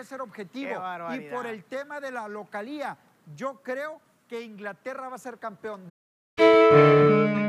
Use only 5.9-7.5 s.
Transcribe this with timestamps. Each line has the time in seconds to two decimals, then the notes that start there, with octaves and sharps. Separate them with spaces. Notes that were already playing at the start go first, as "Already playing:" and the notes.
6.38 E4 A4
6.70 D3 D#3
7.05 G#3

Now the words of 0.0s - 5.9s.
ser objetivo. Y por el tema de la localía, yo creo que Inglaterra va a ser campeón.